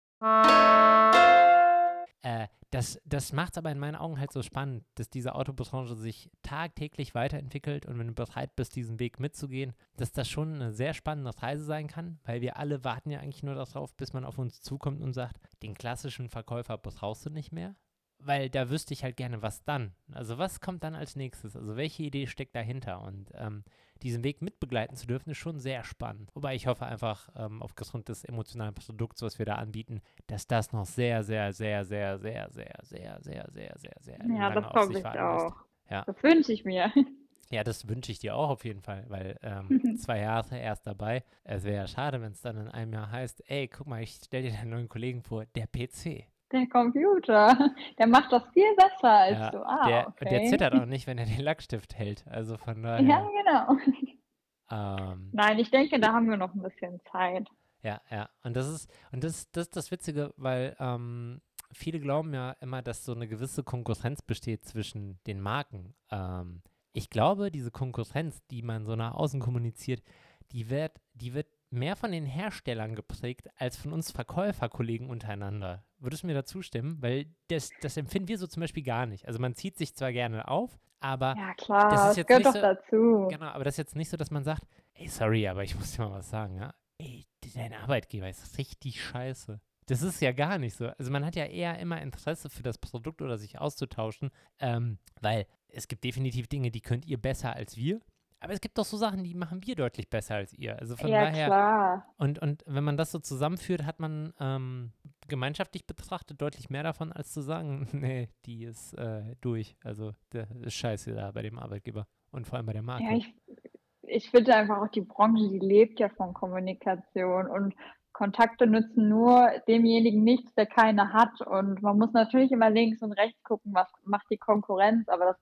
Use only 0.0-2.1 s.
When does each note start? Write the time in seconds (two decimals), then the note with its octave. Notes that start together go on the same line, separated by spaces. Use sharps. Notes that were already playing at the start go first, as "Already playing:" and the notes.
0.24 A3
0.44 D#4 C#5
1.13 F4 C5 F5